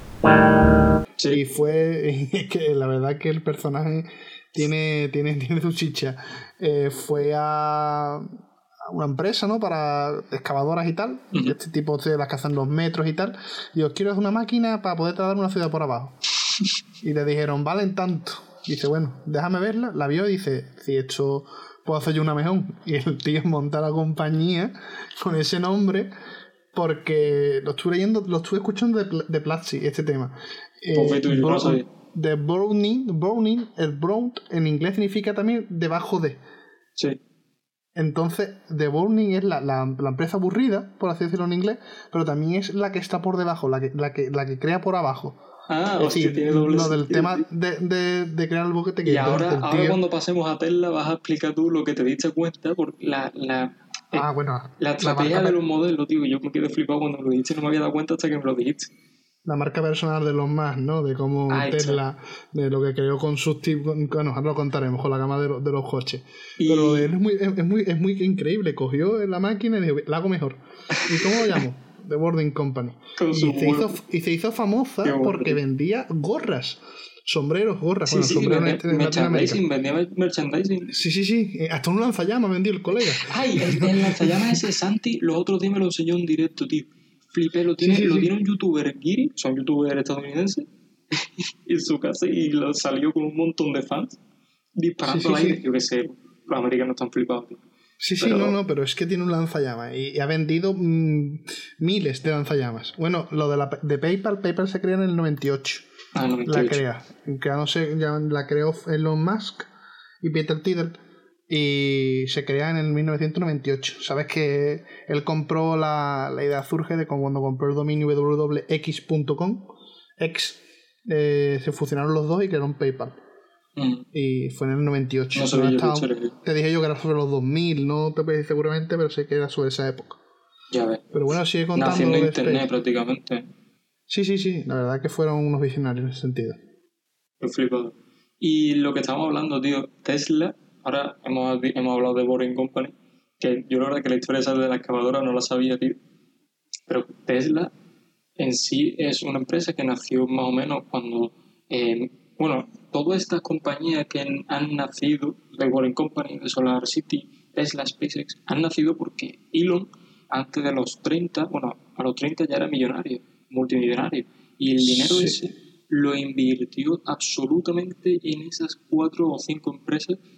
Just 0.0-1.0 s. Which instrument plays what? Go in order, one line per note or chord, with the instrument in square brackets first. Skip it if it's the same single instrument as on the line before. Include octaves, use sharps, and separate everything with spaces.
[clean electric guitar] A2 D#3 G3
[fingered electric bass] D1 D2